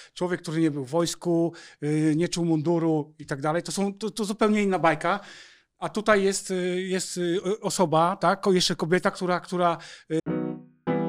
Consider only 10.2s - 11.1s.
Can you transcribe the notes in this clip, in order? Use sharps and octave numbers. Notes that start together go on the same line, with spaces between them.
D#3 F#3 B3
E3 G3 B3 E4